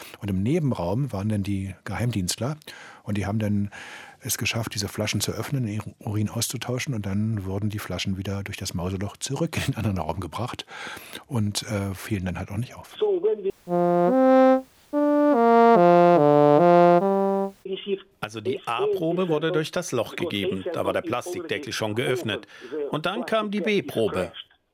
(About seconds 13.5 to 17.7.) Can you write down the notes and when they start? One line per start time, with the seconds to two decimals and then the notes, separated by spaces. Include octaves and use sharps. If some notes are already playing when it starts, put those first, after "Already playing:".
13.70 F3
14.11 C4
14.94 D4
15.35 A#3
15.77 F3
16.18 D3
16.59 F3
17.01 G3